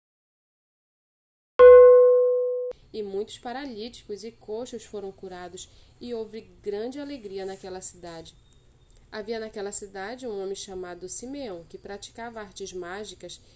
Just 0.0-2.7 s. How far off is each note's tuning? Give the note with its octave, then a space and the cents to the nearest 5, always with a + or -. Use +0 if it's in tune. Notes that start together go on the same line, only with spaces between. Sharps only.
B4 +10 C6 +30